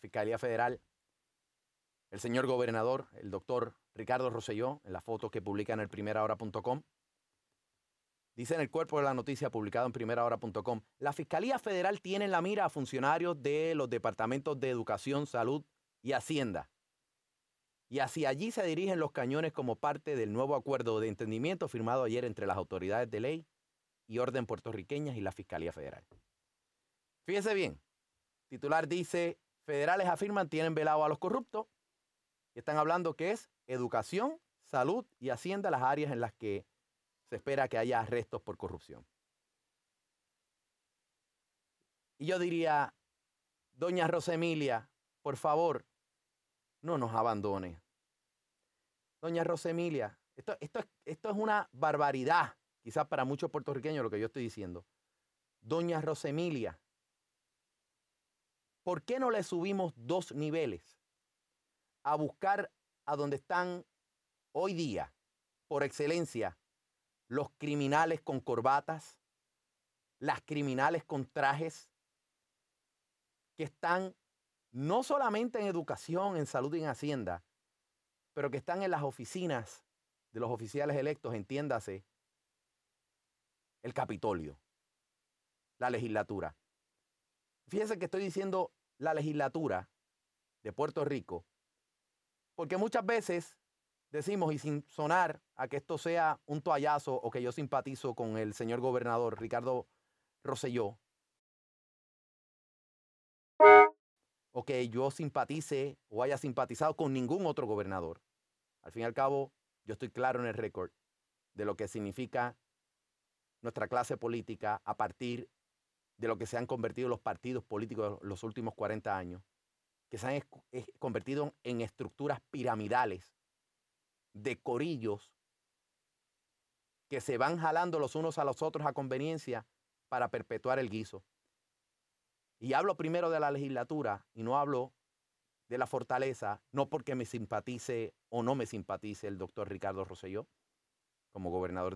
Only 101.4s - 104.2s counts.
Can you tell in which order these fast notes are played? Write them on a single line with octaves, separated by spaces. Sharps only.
D#4 G#4 F#5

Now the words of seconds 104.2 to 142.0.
o que yo simpatice o haya simpatizado con ningún otro gobernador. Al fin y al cabo, yo estoy claro en el récord de lo que significa nuestra clase política a partir de lo que se han convertido los partidos políticos los últimos 40 años, que se han convertido en estructuras piramidales de corillos que se van jalando los unos a los otros a conveniencia para perpetuar el guiso. Y hablo primero de la legislatura y no hablo de la fortaleza, no porque me simpatice o no me simpatice el doctor Ricardo Rosselló como gobernador